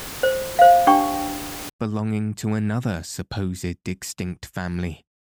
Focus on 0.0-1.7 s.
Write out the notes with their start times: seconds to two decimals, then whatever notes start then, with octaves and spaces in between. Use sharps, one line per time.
0.23 C5
0.59 C5 F5
0.87 D4 G4 G5 C#6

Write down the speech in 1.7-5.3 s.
belonging to another supposed extinct family,